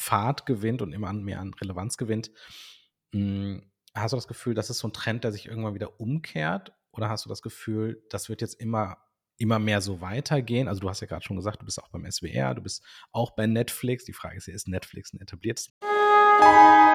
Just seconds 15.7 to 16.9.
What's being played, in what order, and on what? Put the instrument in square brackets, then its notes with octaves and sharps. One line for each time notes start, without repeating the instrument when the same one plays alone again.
[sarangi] G#4
[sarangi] D#4 [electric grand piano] G#5 B5